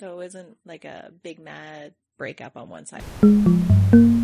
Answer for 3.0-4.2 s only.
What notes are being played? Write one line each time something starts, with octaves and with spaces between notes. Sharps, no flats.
G#3
F3
G2
A#3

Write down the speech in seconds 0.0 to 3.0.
So it wasn't like a big mad breakup on one side.